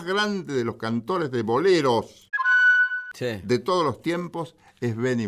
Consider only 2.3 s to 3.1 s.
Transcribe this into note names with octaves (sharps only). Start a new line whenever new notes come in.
G#6
C6
F#6